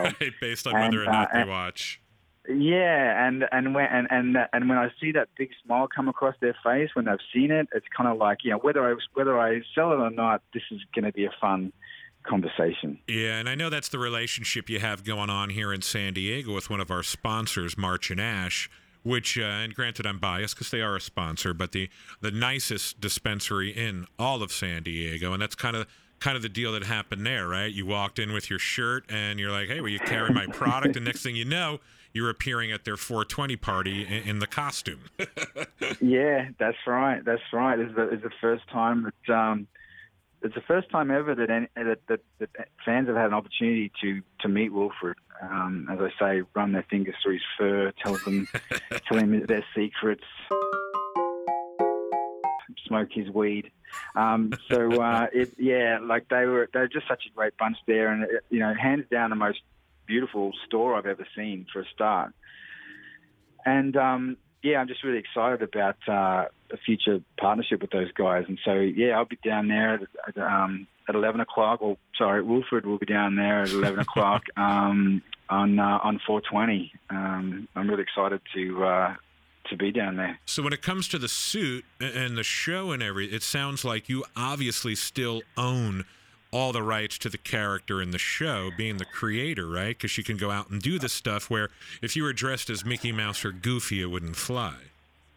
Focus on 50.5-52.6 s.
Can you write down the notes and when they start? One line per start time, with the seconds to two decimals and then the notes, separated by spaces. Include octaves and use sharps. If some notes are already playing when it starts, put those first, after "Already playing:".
50.51 G4 D5 C6 D#6
50.62 D#6
50.73 D6 F6
50.94 C6 D#6
51.15 F4 C5 G#5 C6
51.47 F5 G#5
51.79 F4 G#4 C5 F5 G#5
52.12 F5 G#5
52.44 G5 A#5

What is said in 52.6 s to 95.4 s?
smoke his weed. Um, so uh, it, yeah, like they were they were just such a great bunch there, and it, you know, hands down the most beautiful store I've ever seen for a start. And um, yeah, I'm just really excited about uh, a future partnership with those guys. And so, yeah, I'll be down there at, at, um, at 11 o'clock. Or sorry, Wilfred will be down there at 11 o'clock um, on uh, on 420. Um, I'm really excited to. Uh, to be down there. So when it comes to the suit and the show and everything, it sounds like you obviously still own all the rights to the character in the show, being the creator, right? Because she can go out and do the stuff where if you were dressed as Mickey Mouse or Goofy, it wouldn't fly.